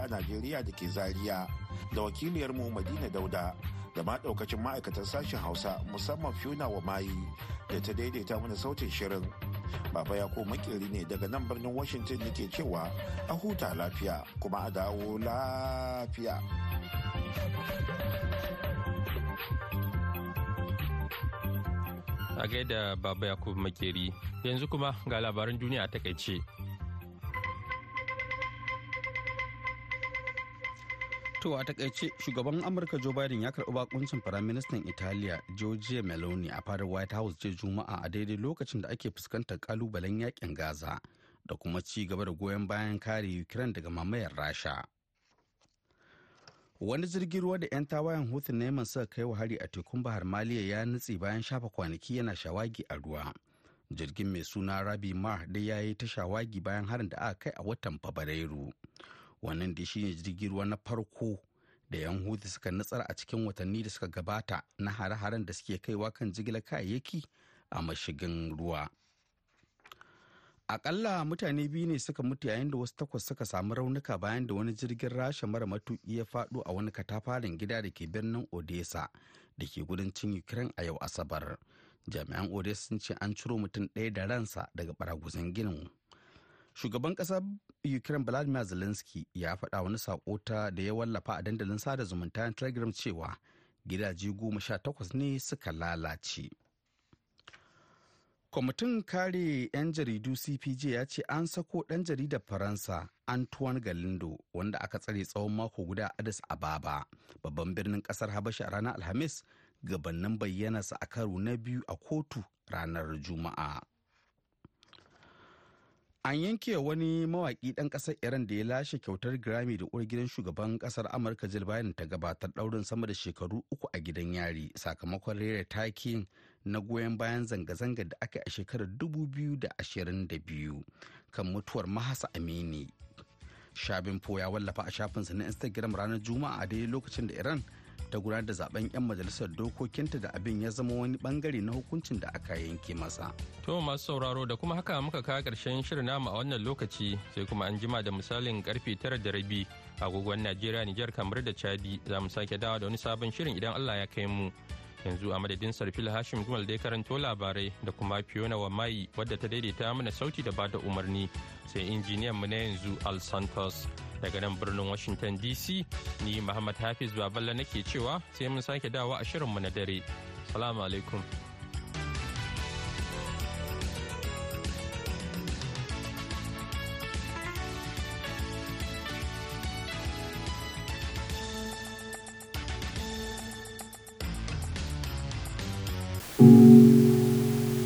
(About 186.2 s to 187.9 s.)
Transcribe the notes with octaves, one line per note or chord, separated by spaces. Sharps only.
A#2 C#3 A#3 F#4 G#4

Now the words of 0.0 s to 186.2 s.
a najeriya da ke zaria da wakiliyarmu madina dauda da ma daukacin ma'aikatan sashen hausa musamman fiona wa mayi da ta daidaita mana sautin shirin. Baba ya ko makeri ne daga nan birnin washington yake cewa a huta lafiya kuma a dawo lafiya. A gaida baba yakubu makeri yanzu kuma ga labaran duniya a taƙaice To a taƙaice shugaban Amurka Joe Biden ya karɓi bakuncin Firaministan Italiya Giorgia Meloni a fadar White House ce Juma'a a daidai lokacin da ake fuskantar kalubalen yaƙin Gaza da kuma ci gaba da goyon bayan kare Ukraine daga mamayar Rasha. Wani jirgin ruwa da 'yan tawayen Houthi neman suka kai wa hari a tekun Bahar Maliya ya nutse bayan shafa kwanaki yana shawagi a ruwa. Jirgin mai suna Rabi Mar da ya yi ta shawagi bayan harin da aka kai a watan Fabrairu. wannan da shine jirgin ruwa na farko da yan hutu suka nutsar a cikin watanni da suka gabata na hare-haren da suke kaiwa kan jigilar kayayyaki a mashigin ruwa akalla mutane biyu ne suka mutu yayin da wasu takwas suka samu raunuka bayan da wani jirgin rasha mara matuki ya faɗo a wani katafaren gida da ke birnin odessa da ke kudancin ukraine a yau asabar. Jami'an odessa sun ce an ciro mutum ɗaya da ransa daga baraguzan ginin. Shugaban ƙasar ukraine vladimir zelensky ya faɗa wani saƙo ta da ya wallafa a dandalin sada zumunta telegram cewa gidaje goma sha takwas ne suka lalace. Kwamitin kare 'yan jaridu cpj ya ce an sako ɗan jaridar faransa antoine galindo wanda aka tsare tsawon mako guda a addis ababa babban birnin ƙasar habasha a ranar alhamis gabanin bayyanarsa a karo na biyu a kotu ranar juma'a. An yanke wani mawaƙi ɗan ƙasar iran da ya lashe kyautar grammy da uwar gidan shugaban ƙasar amurka jill biden ta gabatar ɗaurin sama da shekaru uku a gidan yari sakamakon rera takin na goyon bayan zanga-zanga da aka a shekarar 2022 kan mutuwar mahasa amini. Shabin po ya wallafa a shafinsa na instagram ranar juma'a a daidai lokacin da iran ta gudanar da zaɓen 'yan majalisar dokokinta da abin ya zama wani ɓangare na hukuncin da aka yanke masa. To masu sauraro da kuma haka muka kawo ƙarshen shirin namu a wannan lokaci sai kuma an jima da misalin ƙarfe tara da rabi agogon Najeriya Nijar kamar da Chadi za mu sake dawa da wani sabon shirin idan Allah ya kai mu. yanzu a madadin sarfil hashim gumal da ya karanto labarai da kuma fiona wa mai wadda ta daidaita mana sauti da ba da umarni sai injiniyan mu na yanzu al santos daga nan birnin washington dc ni muhammad hafiz baballa nake cewa sai mun sake dawo a shirinmu na dare. Salamu alaikum.